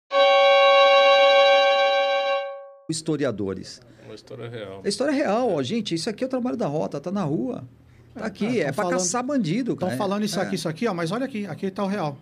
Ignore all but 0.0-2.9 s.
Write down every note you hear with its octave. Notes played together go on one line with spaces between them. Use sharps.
C#5 G5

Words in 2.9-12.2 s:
historiadores. Uma história real. A história real, ó, gente, isso aqui é o trabalho da rota, tá na rua. Tá aqui, É, é, falando- caçar bandido. Estão falando isso É. aqui, isso aqui, ó, mas olha aqui, aqui tá o real.